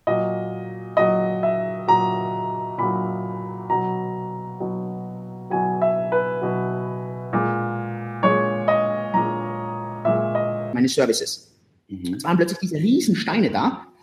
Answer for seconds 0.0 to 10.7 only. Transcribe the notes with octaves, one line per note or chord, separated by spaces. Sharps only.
A#2 F#3 D#5
A#2 F#3 D#5
E5
A#2 F#3 A#5
A#2 F#3 B5
B2 F#3 A#5
B2 F#3
B2 F#3 G#5
E5
B4
B2 F#3
A#2 G#3
A#2 G#3 C#5
D#5
A#2 G#3 A#5
A#2 G#3 E5
D#5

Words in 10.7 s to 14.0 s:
meine Services. Mhm. Es waren plötzlich diese riesen Steine da,